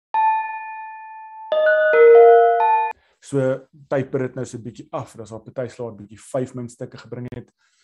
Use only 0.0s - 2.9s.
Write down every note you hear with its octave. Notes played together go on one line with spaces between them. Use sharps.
A5
D#5
F#6
A#4
F5
A5